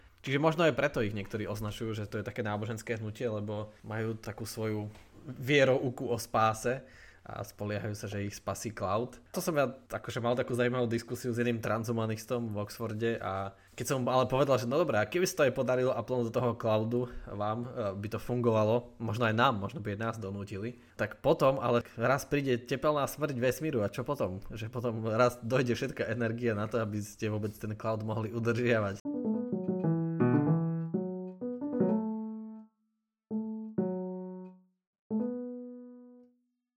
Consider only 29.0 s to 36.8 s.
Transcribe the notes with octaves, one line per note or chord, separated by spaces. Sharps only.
D4
B3
A3
B3
F#3
F#3
E3
B2
D3
E3
F#3
B3
D4
B3
F#3
A3
A3
F#3
A3
B3